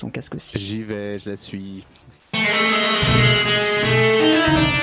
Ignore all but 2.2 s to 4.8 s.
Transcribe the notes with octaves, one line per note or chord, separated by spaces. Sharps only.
A3
G#3
A3
G#3
A3
G#3
C3
B2 A3
G#3
G#3
B2 A3
D#4
E4
C#3 D#4
C3 D4